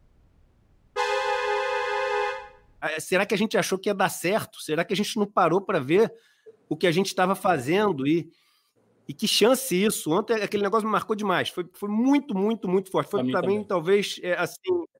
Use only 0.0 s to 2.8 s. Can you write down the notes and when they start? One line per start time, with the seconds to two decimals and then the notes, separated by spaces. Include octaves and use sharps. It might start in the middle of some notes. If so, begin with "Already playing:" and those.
0.96 G#4 B4 C5 G#5 A5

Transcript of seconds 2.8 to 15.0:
Será que a gente achou que ia dar certo? Será que a gente não parou para ver o que a gente estava fazendo? E, e que chance isso. Ontem aquele negócio me marcou demais. Foi, foi muito, muito, muito forte. Foi também, também, talvez, é, assim,